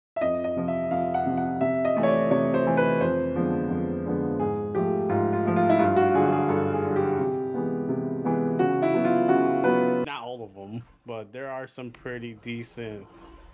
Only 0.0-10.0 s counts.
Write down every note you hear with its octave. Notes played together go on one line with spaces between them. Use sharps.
E5
F2 D#5
D#5
C3 F3
E5
F2 F5
F#5
C3 F3
F#5
C3 E5
D#5
E3 A3
C#5
D5
C3 C#5
C5
E3 A3
B4
F2 C5
D3 F3 G#3 B3
F2
D3 F3 G#3 B3
G#2 G#4
F3 A3 G4
G#2 F4
F4
F3 A3
F4
E4
G2 F4
F#4
D3 F#3 G#4
G#4
G2 A4
G#4
D3 F#3
G4
C3
E3 G#3 B3
C3
E3 G#3 B3
C#3 F#4
E4
F#3 B3
F4
C#3 F#4
F#3 B3 B4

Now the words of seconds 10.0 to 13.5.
Not all of them, but there are some pretty decent